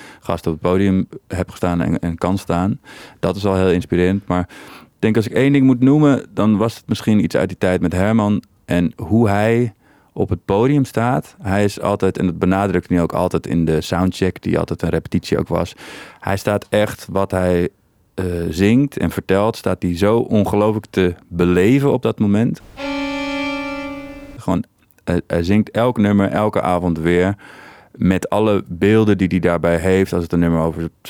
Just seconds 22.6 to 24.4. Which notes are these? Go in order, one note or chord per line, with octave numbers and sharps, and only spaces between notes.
C#4 D4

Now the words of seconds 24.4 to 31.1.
Gewoon, hij zingt elk nummer, elke avond weer. Met alle beelden die hij daarbij heeft. Als het een nummer over